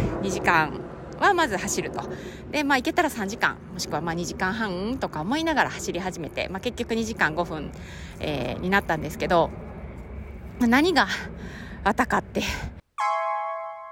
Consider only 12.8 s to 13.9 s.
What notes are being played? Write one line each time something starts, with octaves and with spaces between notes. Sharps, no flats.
E5 G#5 C6 C#6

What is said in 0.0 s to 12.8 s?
2時間 はまず走ると。で、まあ行けたら3時間、もしくはまあ2時間半とか思いながら走り始めて、まあ結局2時間5分、えー、になったんですけど、何があったかって、